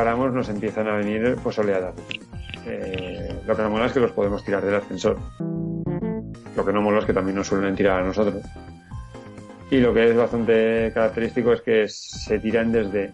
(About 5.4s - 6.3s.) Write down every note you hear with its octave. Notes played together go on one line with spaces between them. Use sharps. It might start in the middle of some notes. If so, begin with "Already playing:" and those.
Already playing: E3 G3
A1
A1 D3 F3
F3 A3
A2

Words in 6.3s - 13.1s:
Lo que no mola es que también nos suelen tirar a nosotros. Y lo que es bastante característico es que se tiran desde